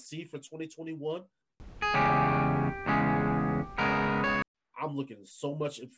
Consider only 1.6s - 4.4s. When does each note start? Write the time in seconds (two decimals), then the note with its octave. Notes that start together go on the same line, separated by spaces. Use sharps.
1.82 G#4
1.94 E2 C#3 G#3 C#4 G4
2.86 E2 C#3 G#3 C#4
3.78 C#3 G#3 B3 A#4
4.24 C#5